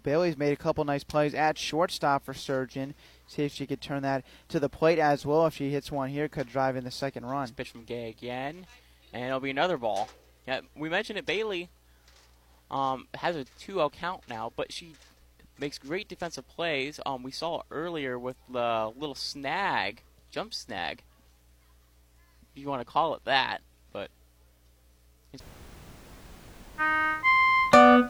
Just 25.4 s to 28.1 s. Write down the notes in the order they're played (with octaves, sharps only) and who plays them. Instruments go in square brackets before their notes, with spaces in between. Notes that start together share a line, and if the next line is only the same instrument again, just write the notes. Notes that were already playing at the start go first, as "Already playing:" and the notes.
[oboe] D#4
C6
[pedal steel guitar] B3 [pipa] D5 [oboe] F#5